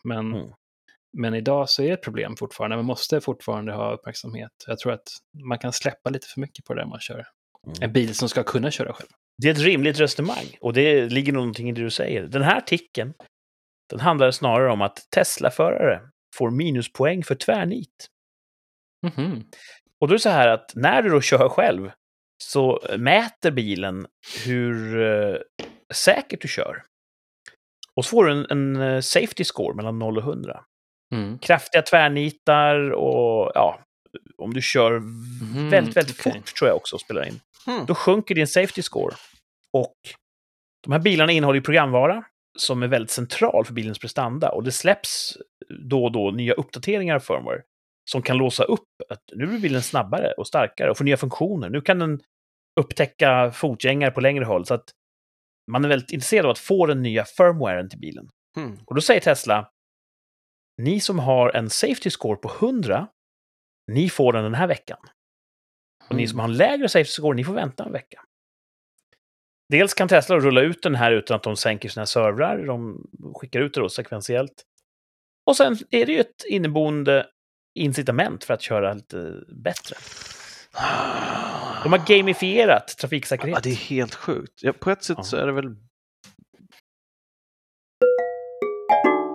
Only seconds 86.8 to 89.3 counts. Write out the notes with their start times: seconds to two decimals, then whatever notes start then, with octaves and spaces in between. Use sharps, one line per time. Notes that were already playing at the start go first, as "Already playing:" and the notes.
88.02 B4
88.19 F5
88.62 G#4
88.89 D5 E5 F#5 G#5
89.04 D4 D#4 F#4 A4 D5 D6